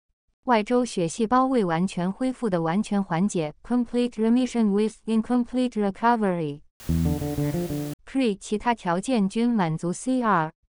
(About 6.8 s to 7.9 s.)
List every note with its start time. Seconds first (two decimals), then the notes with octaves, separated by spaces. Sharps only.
6.89 E2
7.05 D3
7.21 D3
7.38 D3
7.54 F3
7.70 D3